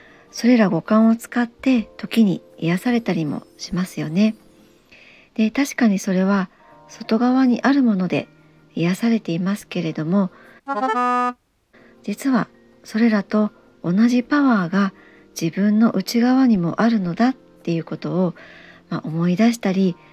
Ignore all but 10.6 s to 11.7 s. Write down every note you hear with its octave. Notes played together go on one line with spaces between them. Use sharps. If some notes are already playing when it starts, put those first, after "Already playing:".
C#4
G#3
C4
A4
B3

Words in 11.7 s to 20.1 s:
実はそれらと同じパワーが自分の内側にもあるのだっていうことを、まあ、思い出したり